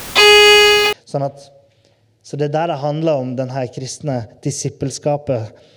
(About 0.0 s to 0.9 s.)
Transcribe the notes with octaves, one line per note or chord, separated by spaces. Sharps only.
G#4